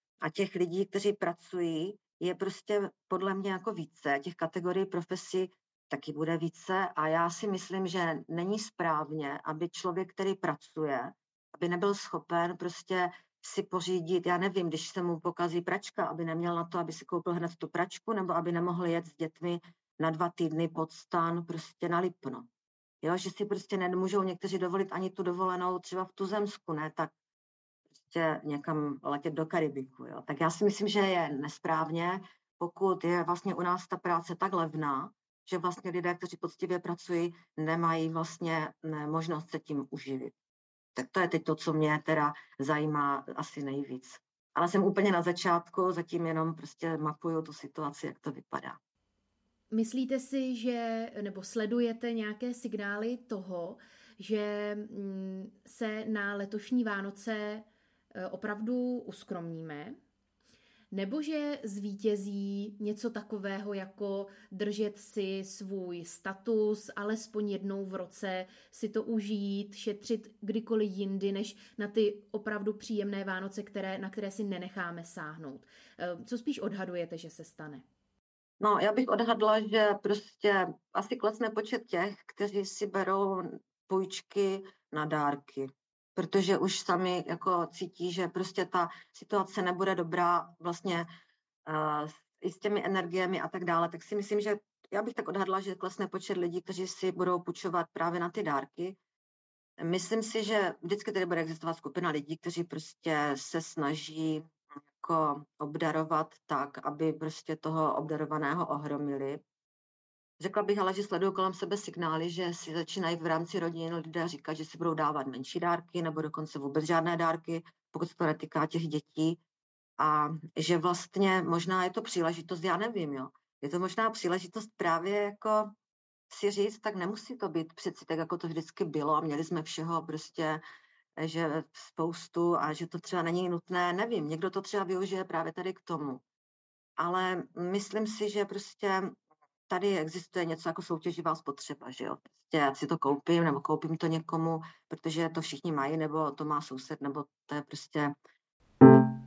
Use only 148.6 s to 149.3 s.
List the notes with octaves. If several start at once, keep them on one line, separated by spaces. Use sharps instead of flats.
C3 A3